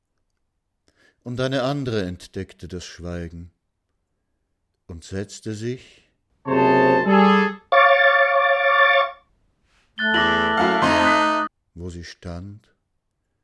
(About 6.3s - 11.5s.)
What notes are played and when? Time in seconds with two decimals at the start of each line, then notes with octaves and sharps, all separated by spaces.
6.47 F#1 C3 G#4 C5 C#5 A5
7.05 G3 G#4 A4
7.72 C#5 F5 C#6 D6 A6
9.98 A3 F#6 A6 G7
10.14 E2 E4 D6 A#6 F#7
10.57 F#2 E4 F#4 F5
10.82 F2 D#4 C6
11.03 D#6 F#6 B6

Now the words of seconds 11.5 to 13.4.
wo sie stand,